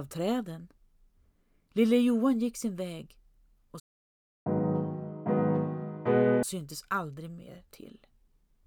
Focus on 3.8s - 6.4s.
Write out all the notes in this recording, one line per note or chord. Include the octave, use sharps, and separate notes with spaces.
G#2 D#3 F#3 B3
G#2 D#3 F#3 B3
B2 G#3 B3